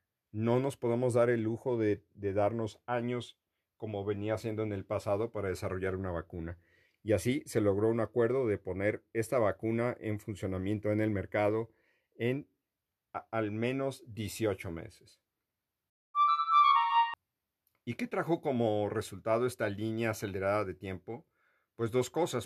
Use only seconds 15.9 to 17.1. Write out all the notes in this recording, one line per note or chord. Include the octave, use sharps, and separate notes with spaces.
D6
E6
D6
C#6
A#5
A#5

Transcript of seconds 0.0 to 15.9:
No nos podemos dar el lujo de, darnos años como venía haciendo en el pasado para desarrollar una vacuna. Y así se logró un acuerdo de poner esta vacuna en funcionamiento en el mercado en al menos 18 meses.